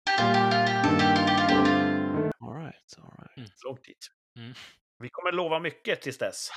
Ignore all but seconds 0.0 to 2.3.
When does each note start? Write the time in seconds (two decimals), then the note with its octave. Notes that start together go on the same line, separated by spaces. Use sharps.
0.07 G4
0.18 A#2 G3 A#3 F4
0.34 G4
0.51 F4
0.66 G4
0.83 G2 D#3 A#3 A4
0.99 G4
1.16 F4
1.27 G4
1.38 F4
1.48 G2 D3 A3 C4 G4
1.65 F4
2.14 D#3 A3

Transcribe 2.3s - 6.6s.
All right, all right. Långt dit. Mm. Vi kommer lova mycket tills dess.